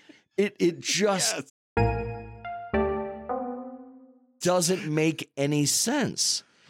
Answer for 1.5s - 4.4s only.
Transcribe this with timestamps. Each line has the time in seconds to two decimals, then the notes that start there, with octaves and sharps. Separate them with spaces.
1.77 A#1 A2 A#4 F5 G#5 D#7
2.45 F5
2.73 D2 A3 G4 D5 A5
3.29 B3 C4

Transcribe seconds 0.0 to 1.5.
It it just Yes.